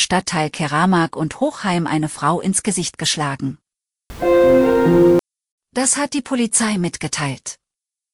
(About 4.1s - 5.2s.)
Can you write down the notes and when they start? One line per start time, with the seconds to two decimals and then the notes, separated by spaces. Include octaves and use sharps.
4.22 F4 C5
4.43 C3
4.64 C4 A#4
4.85 F3